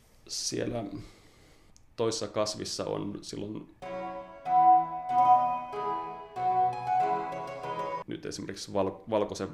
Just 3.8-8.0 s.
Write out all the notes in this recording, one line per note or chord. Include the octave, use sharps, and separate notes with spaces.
F#3 C#4 E4 C#5
E3 B3 E4 F#5
E3 B3 D#4 F#5
C#5
D#5
E3 A3 E4 G#4
B2 F#3 B3 F#4
G#5
F#5
E3 G#3 C#4 E4 E5
C#5
C#5
E3 G#3 D#4 B4
C#5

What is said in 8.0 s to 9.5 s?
nyt esimerkiksi val- valkoisen